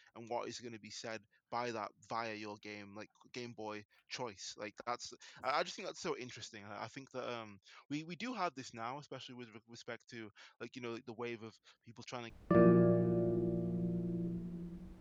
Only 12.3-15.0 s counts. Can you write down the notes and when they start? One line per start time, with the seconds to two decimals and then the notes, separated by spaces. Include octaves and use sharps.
12.51 A#2 F3 F#3 E4 D5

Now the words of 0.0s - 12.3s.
And what is going to be said by that via your game like game boy choice like that's i, just think that's so interesting I, think that um we we do have this now especially with respect to like you know like the wave of people trying to